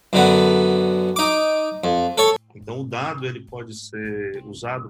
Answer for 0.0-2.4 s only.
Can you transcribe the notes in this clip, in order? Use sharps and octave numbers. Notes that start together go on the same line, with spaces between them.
F#2 D3 B3
D#4 D6
F2
A4 C#5